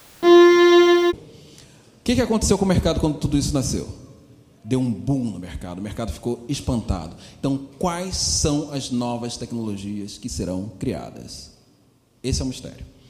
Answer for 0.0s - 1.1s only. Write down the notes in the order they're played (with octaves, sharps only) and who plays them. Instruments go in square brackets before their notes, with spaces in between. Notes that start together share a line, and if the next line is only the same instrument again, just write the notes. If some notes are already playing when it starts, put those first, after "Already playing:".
[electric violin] F4